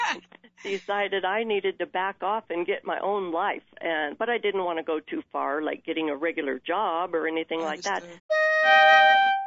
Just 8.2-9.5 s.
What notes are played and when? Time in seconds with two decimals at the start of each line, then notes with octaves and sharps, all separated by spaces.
8.30 D#5
8.65 G5